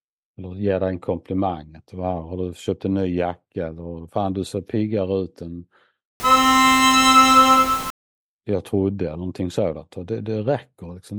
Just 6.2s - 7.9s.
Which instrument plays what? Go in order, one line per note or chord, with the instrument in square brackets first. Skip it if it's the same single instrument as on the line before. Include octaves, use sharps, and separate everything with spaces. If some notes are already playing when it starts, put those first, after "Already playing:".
[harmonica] C4 C6 E6